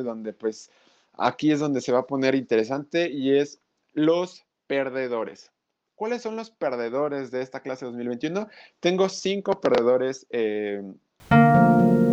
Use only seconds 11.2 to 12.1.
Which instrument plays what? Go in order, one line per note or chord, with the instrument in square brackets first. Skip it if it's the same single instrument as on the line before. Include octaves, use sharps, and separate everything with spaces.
[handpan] D3 [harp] A#3
[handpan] F3 A3
F#3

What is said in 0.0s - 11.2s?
donde pues aquí es donde se va a poner interesante y es los perdedores. ¿Cuáles son los perdedores de esta clase 2021? Tengo cinco perdedores eh,